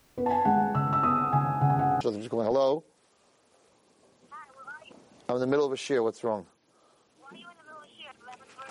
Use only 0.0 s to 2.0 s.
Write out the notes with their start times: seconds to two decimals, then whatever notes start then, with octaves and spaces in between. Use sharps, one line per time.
0.18 B3 B4
0.26 A5
0.31 G#5
0.45 G#3 F#5
0.75 C#3 E6
0.93 E6
1.03 B3 D#6
1.33 C#3 G#5
1.61 C#3 F#5
1.70 G#5
1.79 F#5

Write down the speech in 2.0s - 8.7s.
So I'm just going, hello? Hi, where are you? I'm in the middle of a shear. What's wrong? Why are you in the middle of shift?